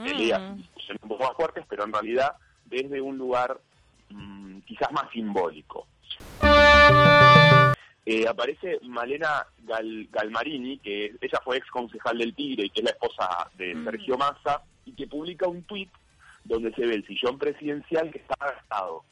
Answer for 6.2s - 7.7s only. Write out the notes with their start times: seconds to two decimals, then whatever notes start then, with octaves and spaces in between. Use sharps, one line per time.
6.42 C#2 D4 D5
6.58 C#2
6.74 C#2
6.89 C3 D4 D5
7.05 E3
7.21 C3
7.35 D#3
7.51 C3